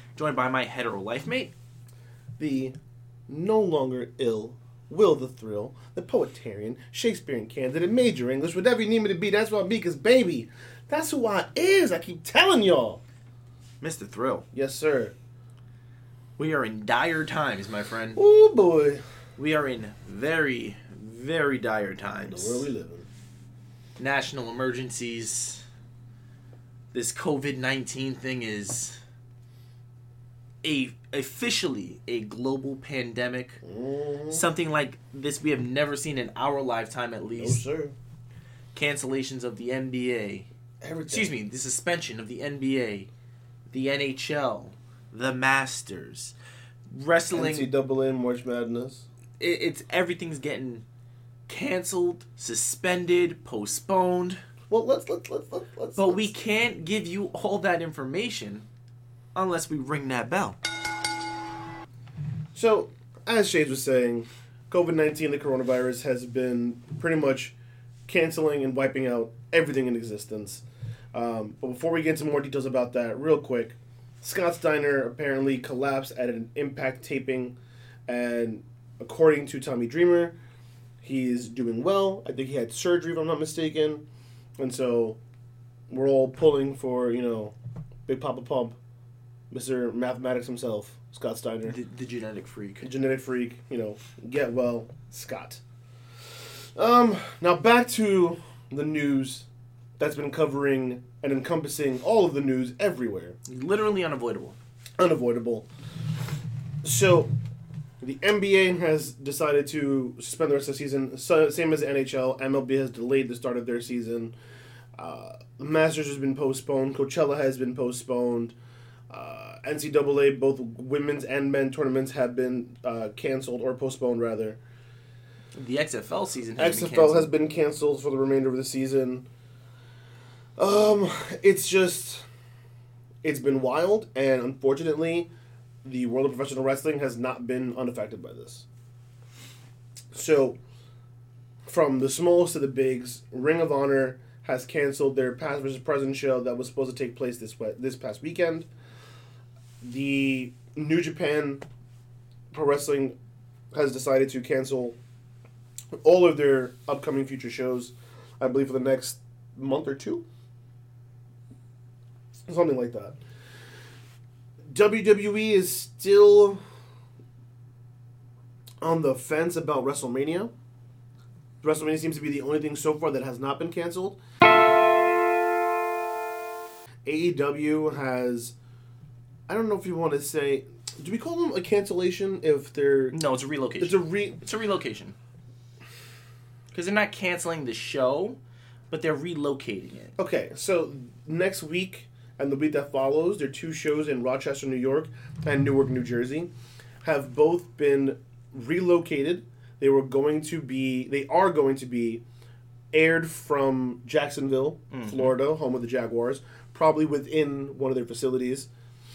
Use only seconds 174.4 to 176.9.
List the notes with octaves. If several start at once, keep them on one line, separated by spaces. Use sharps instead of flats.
F4 A4 E5